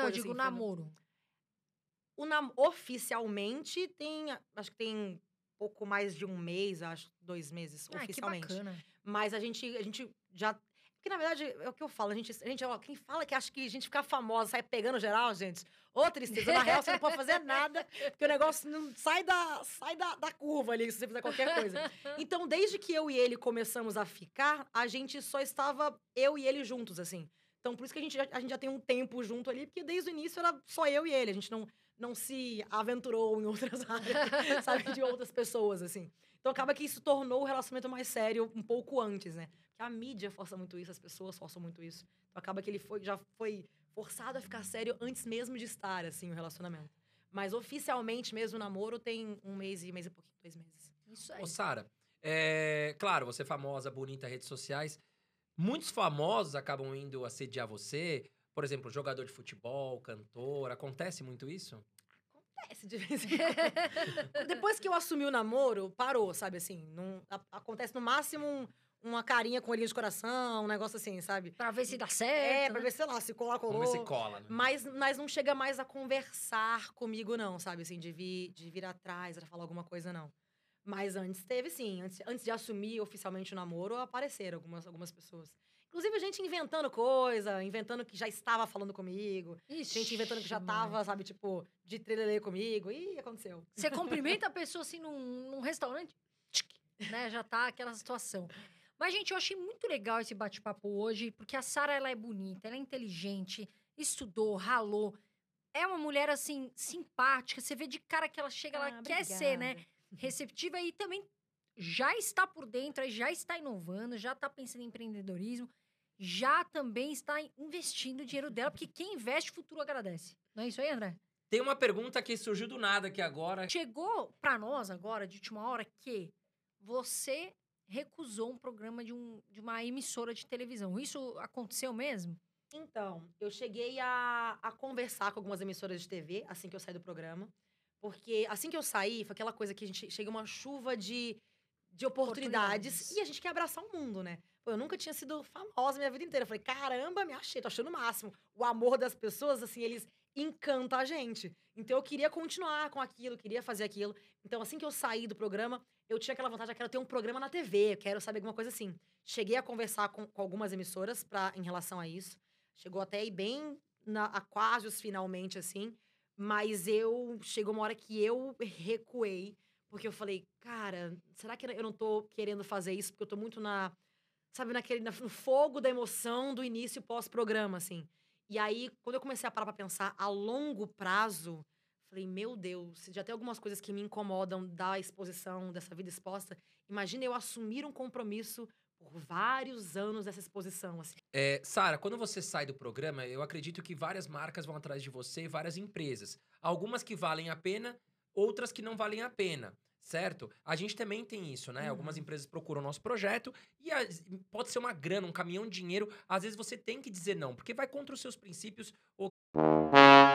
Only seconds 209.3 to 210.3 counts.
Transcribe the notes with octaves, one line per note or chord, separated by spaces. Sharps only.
D#2
C#3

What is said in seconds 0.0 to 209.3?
Não, eu digo assim, foi- namoro. O nam oficialmente tem, acho que tem pouco mais de um mês, acho, dois meses, Ah, que oficialmente. bacana. Mas a gente, a gente já. Porque, na verdade, é o que eu falo. A gente, a gente, ó, quem fala que acha que a gente fica famosa, sai pegando geral, gente. Ô, tristeza. Na real, você não pode fazer nada, porque o negócio não sai da, sai da, da curva ali, se você fizer qualquer coisa. Então, desde que eu e ele começamos a ficar, a gente só estava eu e ele juntos, assim. Então, por isso que a gente, já, a gente já tem um tempo junto ali, porque desde o início era só eu e ele. A gente não, não se aventurou em outras áreas, sabe? De outras pessoas, assim. Então, acaba que isso tornou o relacionamento mais sério um pouco antes, né? Porque a mídia força muito isso, as pessoas forçam muito isso. Então, acaba que ele foi, já foi forçado a ficar sério antes mesmo de estar, assim, o relacionamento. Mas, oficialmente mesmo, o namoro tem um mês e mês e pouquinho, dois meses. Isso aí. Ô, Sara, é, claro, você é famosa, bonita, redes sociais. Muitos famosos acabam indo assediar você. Por exemplo, jogador de futebol, cantor. Acontece muito isso? Acontece de vez em quando. Depois que eu assumi o namoro, parou, sabe assim? Não, a- acontece no máximo um- uma carinha com olhinho de coração, um negócio assim, sabe? Pra ver se dá certo. É, pra né? ver, sei lá, se colar, colou. Vamos ver se cola, né? Mas, mas não chega mais a conversar comigo, não, sabe? Assim, de vir, de vir atrás, pra falar alguma coisa, não. Mas antes teve, sim. Antes, antes de assumir oficialmente o namoro, apareceram algumas, algumas pessoas. Inclusive, a gente inventando coisa, inventando que já estava falando comigo. Ixi, Gente inventando que já mano. tava, sabe, tipo, de trelelê comigo. Ih, aconteceu. Você cumprimenta a pessoa assim num, num restaurante, né? Já tá aquela situação. Mas, gente, eu achei muito legal esse bate-papo hoje, porque a Sara ela é bonita, ela é inteligente, estudou, ralou. É uma mulher, assim, simpática. Você vê de cara que ela chega, ela Ah, quer ser, né? Receptiva e também já está por dentro, já está inovando, já está pensando em empreendedorismo, já também está investindo o dinheiro dela, porque quem investe, futuro agradece. Não é isso aí, André? Tem uma pergunta que surgiu do nada aqui agora. Chegou pra nós agora, de última hora, que você recusou um programa de, um, de uma emissora de televisão. Isso aconteceu mesmo? Então, eu cheguei a, a conversar com algumas emissoras de TV assim que eu saí do programa. Porque assim que eu saí, foi aquela coisa que a gente chega uma chuva de, de oportunidades, Oportunidades. e a gente quer abraçar o mundo, né? Pô, eu nunca tinha sido famosa minha vida inteira. Eu falei, caramba, me achei, tô achando o máximo. O amor das pessoas, assim, eles encantam a gente. Então eu queria continuar com aquilo, queria fazer aquilo. Então, assim que eu saí do programa, eu tinha aquela vontade, eu quero ter um programa na TV, eu quero saber alguma coisa assim. Cheguei a conversar com, com algumas emissoras pra, em relação a isso. Chegou até aí bem na, a quase os finalmente, assim. Mas eu... Chegou uma hora que eu recuei. Porque eu falei, cara, será que eu não tô querendo fazer isso? Porque eu tô muito na... Sabe, naquele, na- no fogo da emoção do início pós-programa, assim. E aí, quando eu comecei a parar pra pensar a longo prazo... Falei, meu Deus, já tem algumas coisas que me incomodam da exposição, dessa vida exposta, imagina eu assumir um compromisso por vários anos dessa exposição, assim. É, Sara, quando você sai do programa, eu acredito que várias marcas vão atrás de você, várias empresas. Algumas que valem a pena, outras que não valem a pena, certo? A gente também tem isso, né? Uhum. Algumas empresas procuram o nosso projeto e as- pode ser uma grana, um caminhão de dinheiro. Às vezes você tem que dizer não, porque vai contra os seus princípios ou o